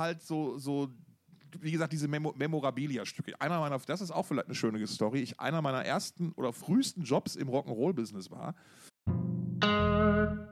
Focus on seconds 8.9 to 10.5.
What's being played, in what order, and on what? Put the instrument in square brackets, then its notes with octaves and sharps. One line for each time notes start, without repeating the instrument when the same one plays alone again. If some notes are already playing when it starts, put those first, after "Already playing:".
[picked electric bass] G2 B2 F3
[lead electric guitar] G#3
[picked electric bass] E1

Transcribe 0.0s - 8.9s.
halt so, so wie gesagt, diese Memo Memorabilia-Stücke. Einer meiner, das ist auch vielleicht eine schöne Story. Ich, einer meiner ersten oder frühesten Jobs im Rock'n'Roll-Business war,